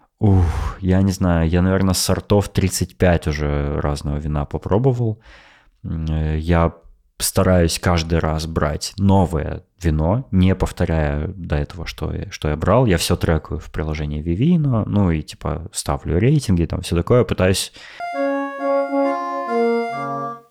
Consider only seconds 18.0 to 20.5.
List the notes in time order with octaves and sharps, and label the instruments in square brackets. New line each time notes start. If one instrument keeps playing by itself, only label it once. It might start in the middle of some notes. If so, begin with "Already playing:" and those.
Already playing: [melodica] F5
[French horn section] C#4 [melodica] C#5
[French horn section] C#4 [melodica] F5
[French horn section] C#4
[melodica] F4
[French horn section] C#4
[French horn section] A#3 [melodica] F5
[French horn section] C#3 [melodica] A#3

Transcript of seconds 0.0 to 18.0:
Ух, я не знаю, я, наверное, сортов 35 уже разного вина попробовал. Э, я стараюсь каждый раз брать новое вино, не повторяя до этого, что что я брал. Я все трекаю в приложении Vivino, ну и типа ставлю рейтинги, там все такое, пытаюсь